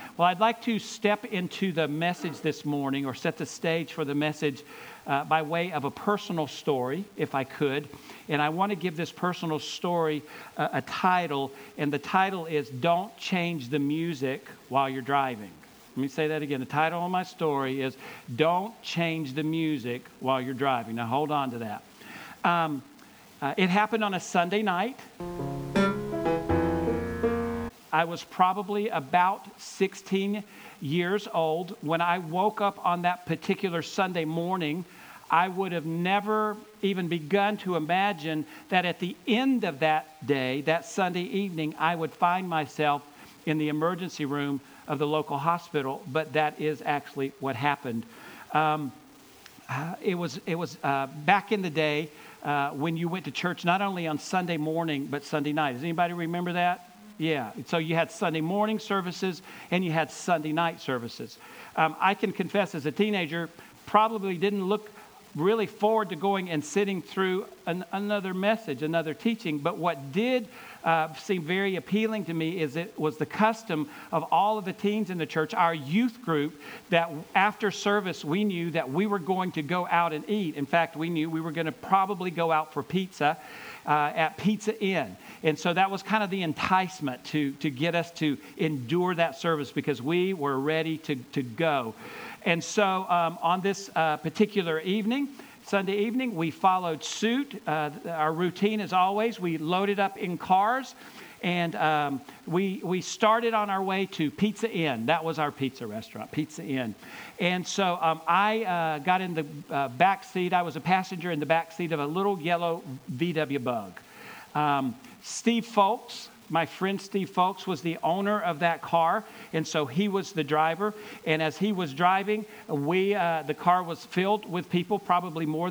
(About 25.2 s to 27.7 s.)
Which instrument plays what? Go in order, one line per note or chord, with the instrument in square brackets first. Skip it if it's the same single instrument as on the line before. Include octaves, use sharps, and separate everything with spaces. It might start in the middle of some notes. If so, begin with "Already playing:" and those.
Already playing: [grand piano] F3
C#3
[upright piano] G3 [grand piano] G#3
[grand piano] E4
[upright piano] E3
[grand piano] F2 [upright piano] E3
[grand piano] A#3
A#3